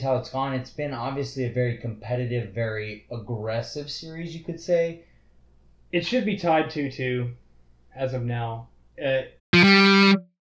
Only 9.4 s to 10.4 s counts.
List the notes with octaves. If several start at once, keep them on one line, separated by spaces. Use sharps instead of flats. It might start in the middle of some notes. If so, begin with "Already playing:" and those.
F3
G3